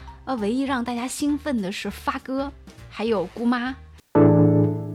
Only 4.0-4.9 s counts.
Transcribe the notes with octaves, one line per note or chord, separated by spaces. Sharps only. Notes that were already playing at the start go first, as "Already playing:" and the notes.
A2 E3 D4 E4 G#4 A4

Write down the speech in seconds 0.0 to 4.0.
呃，唯一让大家兴奋的是发哥，还有姑妈，